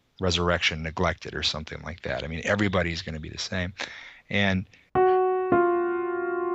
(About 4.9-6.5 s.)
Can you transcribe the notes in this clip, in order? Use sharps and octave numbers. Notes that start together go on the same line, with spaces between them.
F#4
F4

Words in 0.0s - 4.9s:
resurrection neglected or something like that. I mean, everybody's going to be the same. And